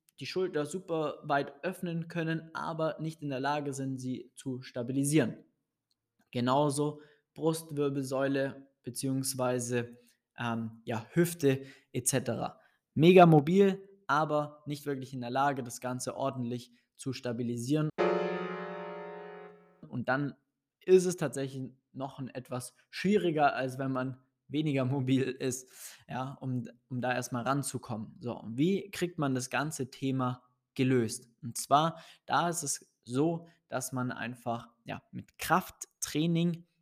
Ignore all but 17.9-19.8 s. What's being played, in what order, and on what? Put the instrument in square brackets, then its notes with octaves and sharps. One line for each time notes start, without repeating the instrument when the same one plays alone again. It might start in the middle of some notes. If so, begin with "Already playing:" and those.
[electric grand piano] F3 F#3 F4 G#4 A4 D5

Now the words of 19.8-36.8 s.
Und dann ist es tatsächlich noch ein etwas schwieriger, als wenn man weniger mobil ist, ja, um, um da erstmal ranzukommen. So, und wie kriegt man das ganze Thema gelöst? Und zwar, da ist es so, dass man einfach ja, mit Krafttraining